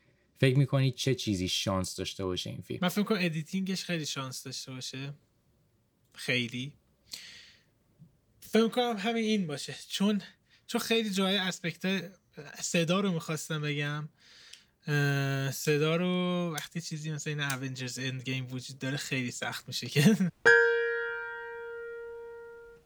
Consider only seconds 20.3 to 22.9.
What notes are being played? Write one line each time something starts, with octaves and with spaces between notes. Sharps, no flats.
A#4 G6 G#6